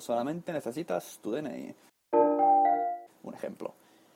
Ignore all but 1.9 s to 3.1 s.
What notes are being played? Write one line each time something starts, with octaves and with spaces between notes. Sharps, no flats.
D4 F4 A#4 D5 A5
G5
F5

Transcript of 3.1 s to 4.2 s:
un ejemplo.